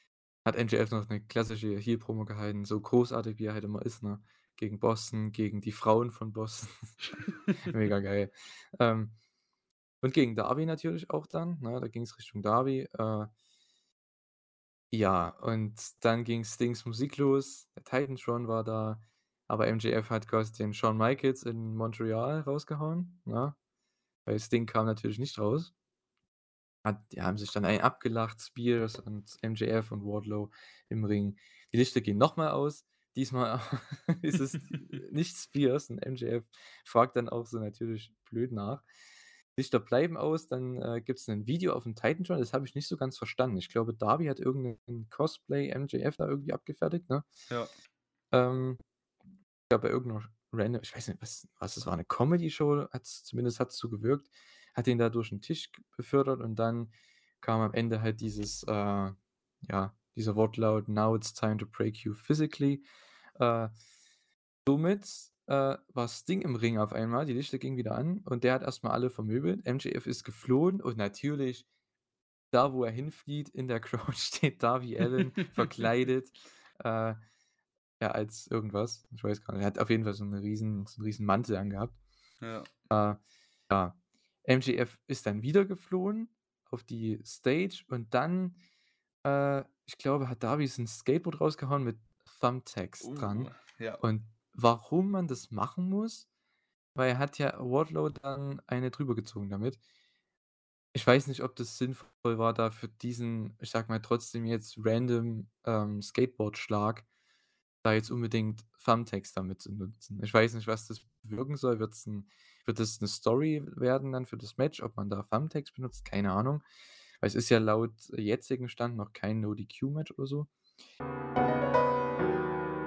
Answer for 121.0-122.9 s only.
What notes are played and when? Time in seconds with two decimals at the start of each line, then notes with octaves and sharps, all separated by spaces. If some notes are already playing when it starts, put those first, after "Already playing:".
Already playing: D#2 C#3 B3
121.36 D#2 C#3 B3 F#5
121.48 D#5
121.62 C#5
121.74 B4 D#5
122.19 D#2 D#3 F#3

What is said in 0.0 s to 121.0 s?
hat MJF noch 'ne klassische Heel-Promo gehalten, so großartig wie er halt immer ist, ne? Gegen Boston, gegen die Frauen von Boston. Mega geil. Ähm, und gegen Darby natürlich auch dann, ne? Da ging's Richtung Darby. Äh ja, und dann ging Stings Musik los. Der Titantron war da, aber MJF hat quasi den Shawn Michaels in Montreal rausgehauen, ne? Weil Sting kam natürlich nicht raus. Hat die haben sich dann einen abgelacht, Spears und MJF und Wardlow im Ring. Die Lichter gehen noch mal aus. Diesmal ist es nicht Spears und MJF fragt dann auch so natürlich blöd nach. Lichter bleiben aus, dann, äh, gibt's 'nen Video aufm Titantron, das habe ich nicht so ganz verstanden. Ich glaube, Darby hat irgend 'nen Cosplay MJF da irgendwie abgefertigt, ne? Ja. Ähm, ich glaube, bei irgend 'ner random ich weiß nicht, was was das war, 'ne Comedy-Show, hat's zumindest hat's so gewirkt, hat den da durch 'n Tisch befördert und dann kam am Ende halt dieses, äh ja, dieser Wortlaut: „Now it's time to break you physically.“ Äh, somit, äh, war Sting im Ring auf einmal, die Lichter gingen wieder an und der hat erst mal alle vermöbelt. MJF ist geflohen und natürlich da, wo er hinflieht, in der Crowd steht Darby Allin verkleidet, äh, ja, als irgendwas. Ich weiß gar nicht. Er hat auf jeden Fall so 'ne riesen so 'n riesen Mantel angehabt. Ja. Äh, ja. MJF ist dann wieder geflohen auf die Stage und dann, äh, ich glaube, hat Darby sein Skateboard rausgehauen mit Thumbtacks dran. Uh, ja. Und warum man das machen muss? Weil er hat ja Wardlow dann eine drüber gezogen damit. Ich weiß nicht, ob das sinnvoll war, da für diesen, ich sage mal, trotzdem jetzt random, ähm, Skateboard-Schlag da jetzt unbedingt Thumbtacks damit zu nutzen. Ich weiß nicht, was das bewirken soll. Wird's 'n wird das 'ne Story werden dann für das Match, ob man da Thumbtacks benutzt? Keine Ahnung. Weil es ist ja laut jetzigem Stand noch kein No-DQ-Match oder so.